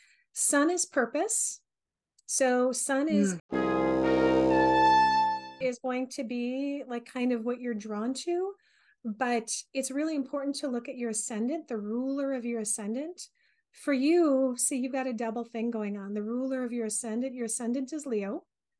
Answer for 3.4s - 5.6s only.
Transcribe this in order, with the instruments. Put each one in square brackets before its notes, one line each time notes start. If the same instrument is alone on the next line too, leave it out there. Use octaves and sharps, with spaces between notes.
[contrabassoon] C2 [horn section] F3 G#4
[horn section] D#4 F#4 A#4
A5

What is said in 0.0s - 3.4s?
Sun is purpose. So sun is mm.